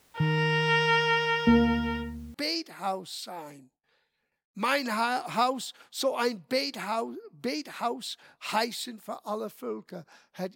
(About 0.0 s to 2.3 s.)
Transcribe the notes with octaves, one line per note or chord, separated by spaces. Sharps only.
D#3 A#4
D2 A#3